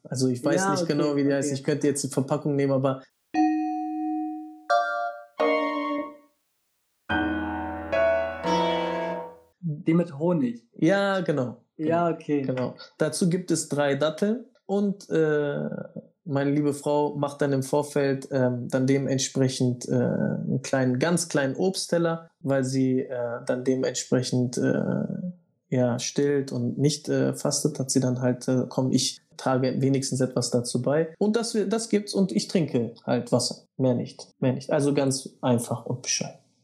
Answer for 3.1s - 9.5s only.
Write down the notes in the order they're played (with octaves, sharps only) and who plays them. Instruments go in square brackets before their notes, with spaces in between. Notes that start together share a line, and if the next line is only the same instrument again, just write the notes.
[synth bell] D#4 F#5
D5 F5 D6 F6 G6
[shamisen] A#3 C#5 D#5 [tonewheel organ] D4 [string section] A#5 C6 C#6
[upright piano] E2 G#2 G6 [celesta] F#6 D#7 G7
[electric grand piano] C#5 E5 [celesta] F#6 D#7
[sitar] F2 E4 [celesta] B4 A#5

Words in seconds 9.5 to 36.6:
Die mit Honig. Ja, genau. Ja, okay. Genau. Dazu gibt es drei Datteln und äh, meine liebe Frau macht dann im Vorfeld ähm, dann dementsprechend äh, einen kleinen, ganz kleinen Obstteller, weil sie äh, dann dementsprechend äh, ja, stillt und nicht äh, fastet, hat sie dann halt, äh, komm, ich trage wenigstens etwas dazu bei. Und das, das gibt's und ich trinke halt Wasser. Mehr nicht. Mehr nicht. Also ganz einfach und bescheiden.